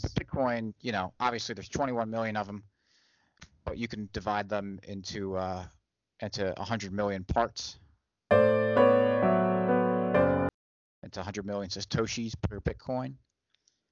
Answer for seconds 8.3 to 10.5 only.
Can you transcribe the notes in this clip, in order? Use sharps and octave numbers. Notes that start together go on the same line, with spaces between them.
A2 C5 D5
B3 B4 C#5
F#3 D5 E5
B3
F#1 C5 D5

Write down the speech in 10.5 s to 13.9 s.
into 100 million satoshis per Bitcoin.